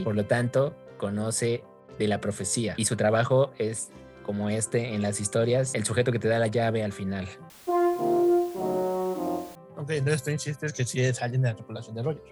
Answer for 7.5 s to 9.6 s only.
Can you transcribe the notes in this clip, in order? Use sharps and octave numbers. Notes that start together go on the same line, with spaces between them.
F4
C3 D#3 A#3 F4
D#2 C#3 F#3 A3 D#4 F#4
F#2 F3 C4 D#4